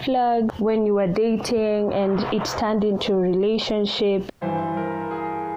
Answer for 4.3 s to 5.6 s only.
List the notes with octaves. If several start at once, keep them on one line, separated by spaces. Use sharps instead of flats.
G2 E3 C5
A#4
G#4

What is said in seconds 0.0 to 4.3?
flag when you were dating and it turned into relationship